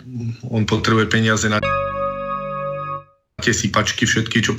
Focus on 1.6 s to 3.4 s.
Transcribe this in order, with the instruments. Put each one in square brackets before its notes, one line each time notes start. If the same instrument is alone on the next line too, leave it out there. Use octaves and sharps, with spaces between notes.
[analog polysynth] G1 C#5 D#6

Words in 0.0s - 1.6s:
on potrebuje peniaze na